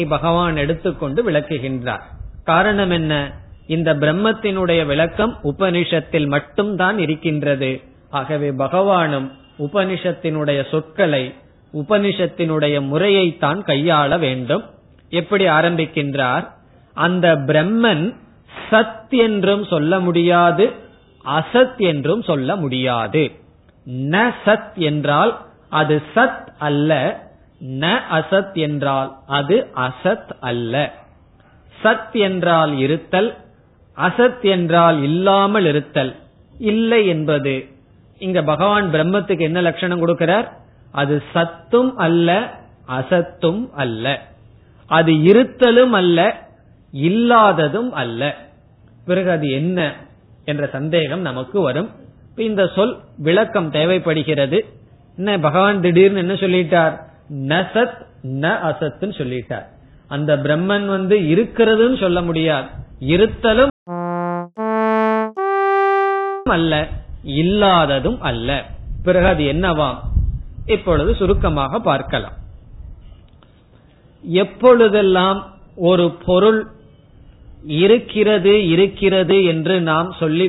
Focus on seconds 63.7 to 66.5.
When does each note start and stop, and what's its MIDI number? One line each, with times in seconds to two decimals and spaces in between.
63.88 64.43 53
64.59 65.28 57
65.38 66.41 67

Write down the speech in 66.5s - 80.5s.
அல்ல இல்லாததும் அல்ல. பிறகு அது என்னவாம் இப்பொழுது சுருக்கமாக பார்க்கலாம். எப்பொழுதெல்லாம் ஒரு பொருள் இருக்கிறது இருக்கிறது என்று நாம் சொல்லி